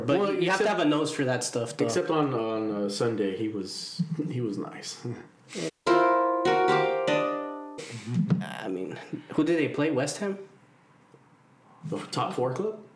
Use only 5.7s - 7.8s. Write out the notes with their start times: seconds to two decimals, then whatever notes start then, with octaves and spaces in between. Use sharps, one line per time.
5.86 E4 F4 A#4 C5
6.45 F#4 A#4
6.68 G4 C5 F5 D6
7.07 D4 D#5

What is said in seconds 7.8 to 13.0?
I mean, who did they play? West Ham. The top four club.